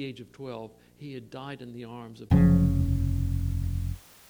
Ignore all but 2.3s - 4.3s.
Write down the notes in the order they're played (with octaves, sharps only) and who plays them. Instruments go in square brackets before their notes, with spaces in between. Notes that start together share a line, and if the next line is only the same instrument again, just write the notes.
[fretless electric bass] F1 C#3 [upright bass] F3 F#3
[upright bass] D#2